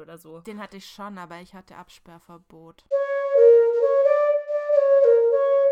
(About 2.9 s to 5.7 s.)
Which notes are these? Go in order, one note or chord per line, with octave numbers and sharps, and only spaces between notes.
C#5
A#4
A#4
C#5
D5
D5
D5
C#5
C#5
A#4
C#5